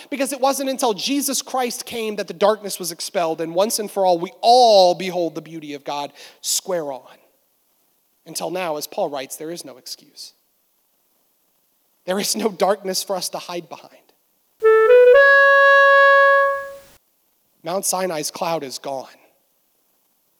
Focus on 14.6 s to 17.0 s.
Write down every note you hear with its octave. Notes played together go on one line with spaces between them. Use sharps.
A4
B4
B4
C#5